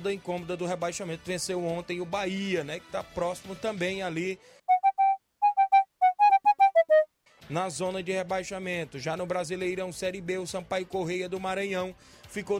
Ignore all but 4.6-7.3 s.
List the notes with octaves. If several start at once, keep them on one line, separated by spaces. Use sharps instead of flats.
F#5
G5
G5
G#5
G5
G5
F#5
G#5
G5
G#5
G5
E5
D#5